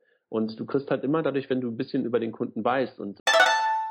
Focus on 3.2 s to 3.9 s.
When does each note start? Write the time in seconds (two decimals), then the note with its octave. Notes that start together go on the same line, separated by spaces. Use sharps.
3.27 A5
3.33 E5
3.40 F#5
3.46 A5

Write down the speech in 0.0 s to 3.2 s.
Und du kriegst halt immer dadurch, wenn du ein bisschen über den Kunden weißt und